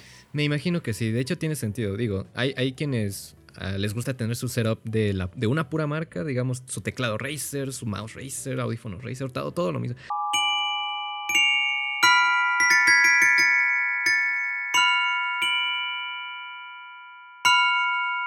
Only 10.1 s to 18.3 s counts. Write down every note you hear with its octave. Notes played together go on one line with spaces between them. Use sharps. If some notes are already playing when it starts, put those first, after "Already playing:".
Already playing: G#5 B5 D6
D7 F#7
D7
C#7 F7
B5 F6 B6 D7
B6
A6 C#7
G#6 B6
B6 D7
A6 C#7
A6 C#7
A6 C#7
B5 F6 C#7 F7
D7 F#7
B5 F6 C#7 F7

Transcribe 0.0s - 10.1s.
Me imagino que sí. De hecho, tiene sentido. Digo, hay, hay quienes Ah, les gusta tener su setup de, la, de una pura marca, digamos, su teclado Razer, su mouse Razer, audífonos Razer, todo, todo lo mismo.